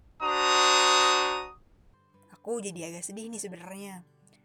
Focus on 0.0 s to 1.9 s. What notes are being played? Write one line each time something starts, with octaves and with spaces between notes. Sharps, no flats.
D4 F#4 C5 A#5 D#6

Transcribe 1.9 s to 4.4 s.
Aku jadi agak sedih nih sebenarnya.